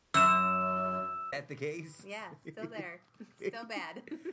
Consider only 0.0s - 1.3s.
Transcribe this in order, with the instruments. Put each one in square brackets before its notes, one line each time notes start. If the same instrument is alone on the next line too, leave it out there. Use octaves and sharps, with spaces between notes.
[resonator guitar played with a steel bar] F#2 [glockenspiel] E6 E7